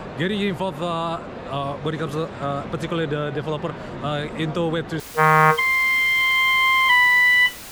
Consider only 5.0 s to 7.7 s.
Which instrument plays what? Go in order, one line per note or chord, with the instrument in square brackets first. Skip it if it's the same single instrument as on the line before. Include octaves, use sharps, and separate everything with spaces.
[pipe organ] D#3
C6
B5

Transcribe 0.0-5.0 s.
getting involved uh, uh, when it comes to uh, particularly the developer uh, into Web3